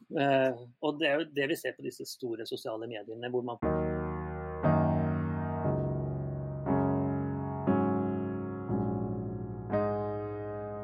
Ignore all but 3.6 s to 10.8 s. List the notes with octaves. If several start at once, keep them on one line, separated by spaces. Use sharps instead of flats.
D#2 D#3 F#3 D#4
F#2 D#3 A#3 D#4
C#2 C#3 F#3 D#4
F#2 C#3 G#3 C#4
G#2 F#3 C#4
A#1 G#2 F#3 C#4
G#2 G#3 D#4